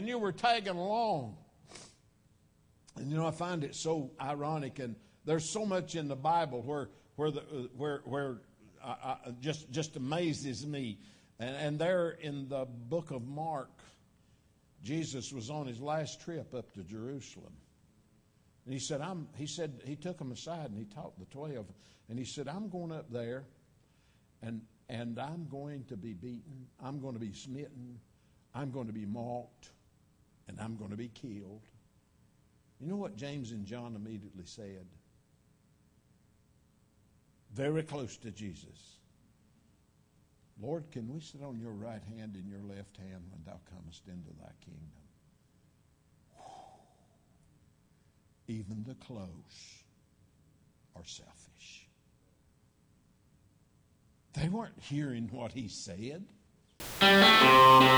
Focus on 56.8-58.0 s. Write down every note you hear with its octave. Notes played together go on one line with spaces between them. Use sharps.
G3
A3
C3
C3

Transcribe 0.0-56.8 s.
and you were tagging along. And you know, I find it so ironic, and there's so much in the Bible where, where, the, where, where uh, uh, just, just amazes me. And, and there in the book of Mark, Jesus was on his last trip up to Jerusalem. And he said, I'm, he said, he took them aside and he taught the 12. And he said, I'm going up there and, and I'm going to be beaten. I'm going to be smitten. I'm going to be mocked. And I'm going to be killed. You know what James and John immediately said? Very close to Jesus. Lord, can we sit on your right hand and your left hand when thou comest into thy kingdom? Even the close are selfish. They weren't hearing what he said.